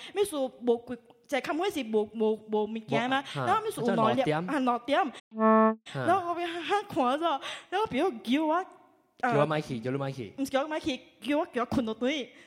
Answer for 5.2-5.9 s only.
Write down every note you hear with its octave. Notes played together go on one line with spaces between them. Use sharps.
A3